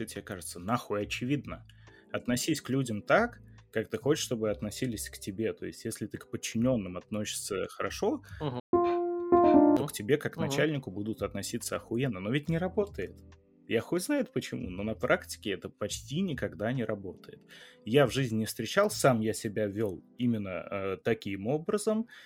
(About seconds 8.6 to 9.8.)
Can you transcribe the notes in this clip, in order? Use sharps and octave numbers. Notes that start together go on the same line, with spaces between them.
F4
F4
D#4
D4